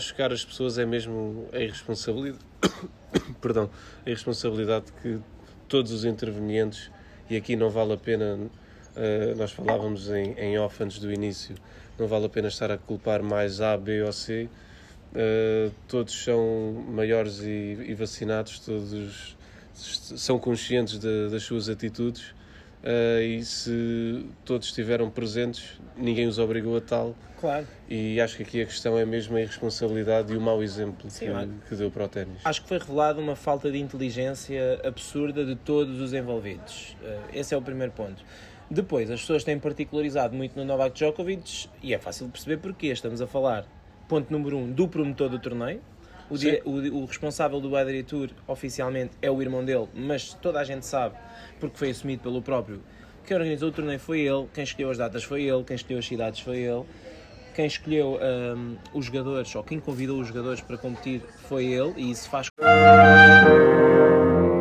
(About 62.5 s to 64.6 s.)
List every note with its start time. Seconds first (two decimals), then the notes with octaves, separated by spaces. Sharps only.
62.62 G2 D#3 F5
63.04 G5
63.45 F2 C3 D#3
64.29 F2